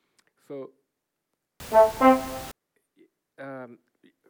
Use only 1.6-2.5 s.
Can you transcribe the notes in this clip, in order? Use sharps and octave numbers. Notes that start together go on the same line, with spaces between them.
A3
C4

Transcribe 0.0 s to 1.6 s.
So,